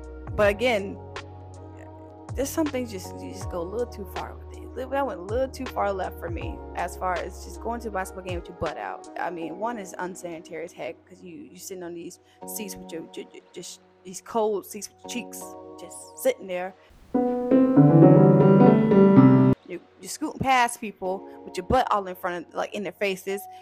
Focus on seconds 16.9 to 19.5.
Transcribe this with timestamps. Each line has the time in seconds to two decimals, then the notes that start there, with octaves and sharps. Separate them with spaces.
17.14 B3
17.51 C4
17.76 D3
17.89 E3
18.02 F#3
18.15 G3
18.40 G3
18.60 B3
18.66 A3
18.91 G3
19.16 C3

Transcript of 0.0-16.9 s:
But again, there's some things just you just go a little too far with it. That went a little too far left for me as far as just going to a basketball game with your butt out. I mean, one is unsanitary as heck because you you sitting on these seats with your, your, your just these cold seats with your cheeks just sitting there.